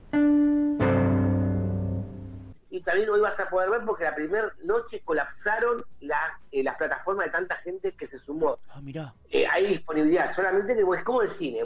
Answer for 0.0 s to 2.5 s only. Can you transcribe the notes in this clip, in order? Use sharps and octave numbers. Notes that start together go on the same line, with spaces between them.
D4
C2 G2 C3 F#3 A4 C5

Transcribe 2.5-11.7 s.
y también hoy vas a poder ver porque la primera noche colapsaron la, eh, las plataformas de tanta gente que se sumó. Ah, mirá. Eh, hay disponibilidad, solamente que es como el cine.